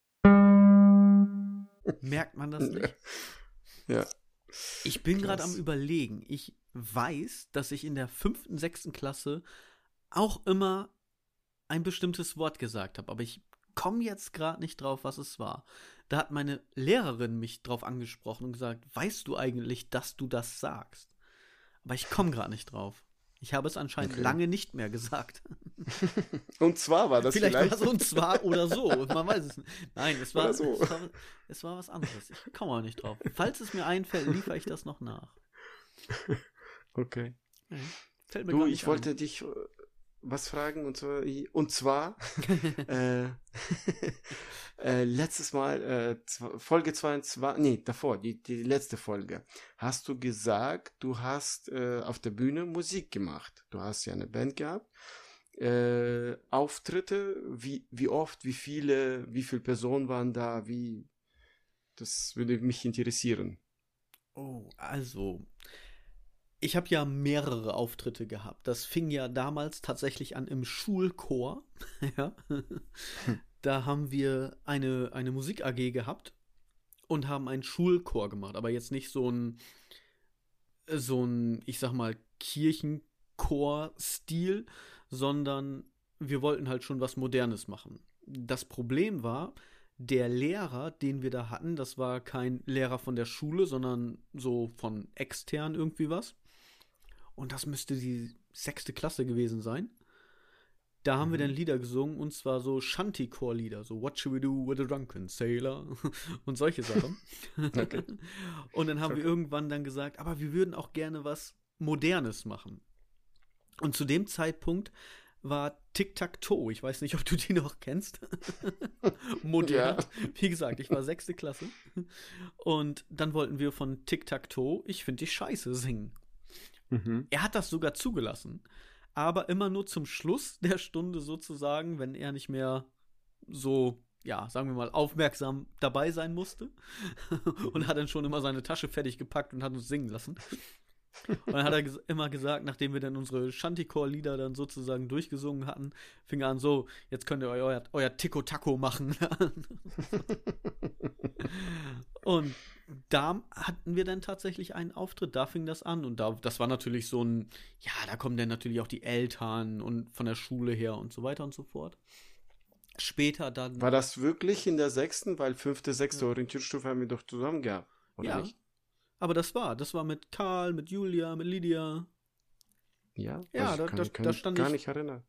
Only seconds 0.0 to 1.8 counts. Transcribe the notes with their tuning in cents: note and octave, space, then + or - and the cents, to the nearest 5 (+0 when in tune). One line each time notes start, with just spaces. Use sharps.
G3 +40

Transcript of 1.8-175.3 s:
merkt man das nicht? Ja. Ich bin gerade am überlegen. Ich weiß, dass ich in der fünften, sechsten Klasse auch immer ein bestimmtes Wort gesagt habe, aber ich komme jetzt gerade nicht drauf, was es war. Da hat meine Lehrerin mich drauf angesprochen und gesagt, weißt du eigentlich, dass du das sagst? Aber ich komme gerade nicht drauf. Ich habe es anscheinend okay. lange nicht mehr gesagt. und zwar war das vielleicht. Vielleicht war es und zwar oder so. Man weiß es nicht. Nein, es war, so. es war, es war was anderes. Ich komme auch nicht drauf. Falls es mir einfällt, liefere ich das noch nach. Okay. Fällt mir du, ich wollte dich äh, was fragen und zwar, und zwar äh, äh, letztes Mal, äh, Folge 22, nee, davor, die, die letzte Folge, hast du gesagt, du hast äh, auf der Bühne Musik gemacht. Du hast ja eine Band gehabt. Äh, Auftritte, wie, wie oft, wie viele, wie viele Personen waren da, wie, das würde mich interessieren. Oh, also, ich habe ja mehrere Auftritte gehabt. Das fing ja damals tatsächlich an im Schulchor. ja. Da haben wir eine, eine Musik AG gehabt und haben einen Schulchor gemacht, aber jetzt nicht so ein, so ein, ich sag mal, Kirchenchor-Stil, sondern wir wollten halt schon was Modernes machen. Das Problem war, der Lehrer, den wir da hatten, das war kein Lehrer von der Schule, sondern so von extern irgendwie was. Und das müsste die sechste Klasse gewesen sein. Da haben mhm. wir dann Lieder gesungen und zwar so Shanty-Core-Lieder, so What Should We Do with a Drunken Sailor und solche Sachen. okay. Und dann haben okay. wir irgendwann dann gesagt, aber wir würden auch gerne was Modernes machen. Und zu dem Zeitpunkt war Tic-Tac-Toe. Ich weiß nicht, ob du die noch kennst. Modern. Ja. Wie gesagt, ich war sechste Klasse. Und dann wollten wir von Tic-Tac-Toe, ich finde dich scheiße, singen. Mhm. Er hat das sogar zugelassen, aber immer nur zum Schluss der Stunde sozusagen, wenn er nicht mehr so ja, sagen wir mal, aufmerksam dabei sein musste und hat dann schon immer seine Tasche fertig gepackt und hat uns singen lassen. Und dann hat er immer gesagt, nachdem wir dann unsere Shantycore-Lieder dann sozusagen durchgesungen hatten, fing er an so, jetzt könnt ihr euer, euer Tico-Taco machen. und da hatten wir dann tatsächlich einen Auftritt, da fing das an. Und da, das war natürlich so ein, ja, da kommen dann natürlich auch die Eltern und von der Schule her und so weiter und so fort. Später dann. War das wirklich in der sechsten? Weil fünfte, sechste ja. Orientierungsstufe haben wir doch zusammen gehabt, oder ja. nicht? Aber das war, das war mit Karl, mit Julia, mit Lydia. Ja, ja, da, kann, da, kann da stand gar ich nicht erinnern.